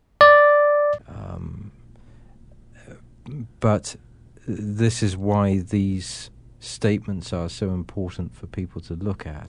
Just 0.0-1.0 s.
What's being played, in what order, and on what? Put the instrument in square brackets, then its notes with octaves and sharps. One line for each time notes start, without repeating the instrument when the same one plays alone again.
[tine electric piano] D5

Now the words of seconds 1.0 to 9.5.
Um, but this is why these statements are so important for people to look at.